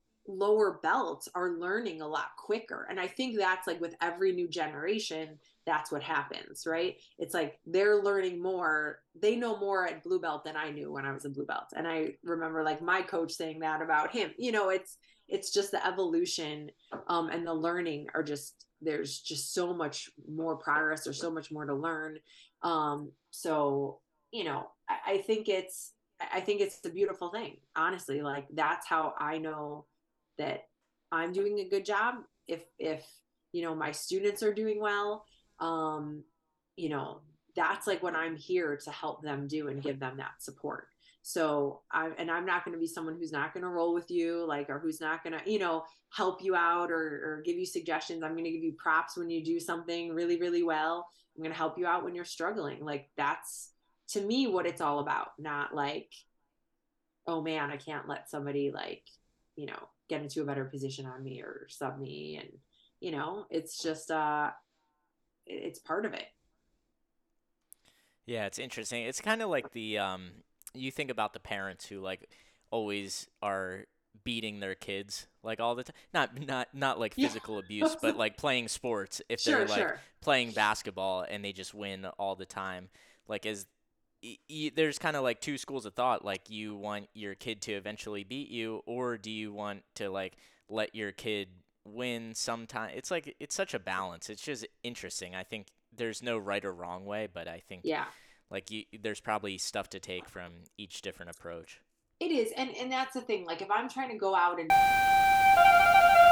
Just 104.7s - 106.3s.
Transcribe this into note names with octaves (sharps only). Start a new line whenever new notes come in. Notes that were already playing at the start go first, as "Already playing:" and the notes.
Already playing: G5
F5
G5
F5
G5
F5
G5
F5
G5
F5